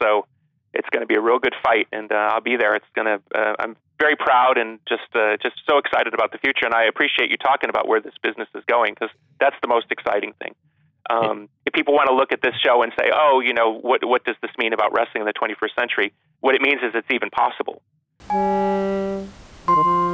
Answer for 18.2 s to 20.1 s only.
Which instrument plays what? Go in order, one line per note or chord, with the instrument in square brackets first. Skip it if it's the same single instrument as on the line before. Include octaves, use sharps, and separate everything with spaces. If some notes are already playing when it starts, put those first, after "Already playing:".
[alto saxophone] G3 [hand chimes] G#5
[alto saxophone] F3 [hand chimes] C6
[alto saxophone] D#3
F3